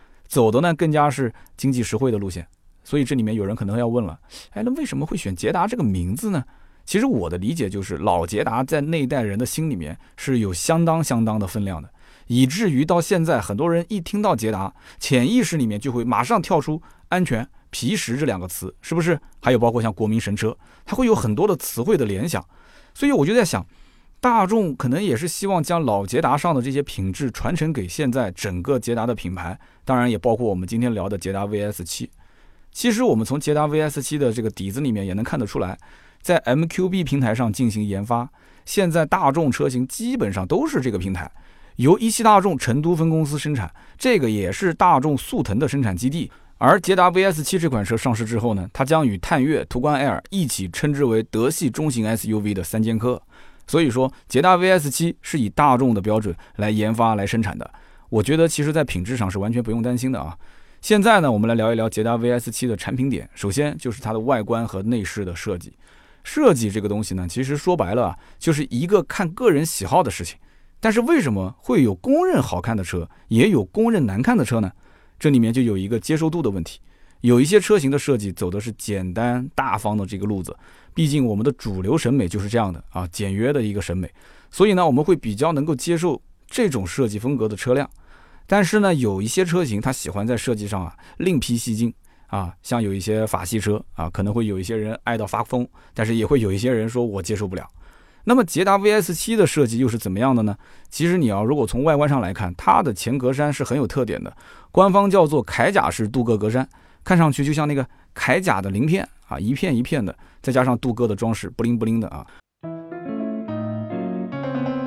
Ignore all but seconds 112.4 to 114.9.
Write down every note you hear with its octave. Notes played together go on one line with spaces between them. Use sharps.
E3 E4
F4
A3 C#4
E4
A2 D#4
F#3 A#3 C#4 F4
C#3 C#4
C4
B3
C4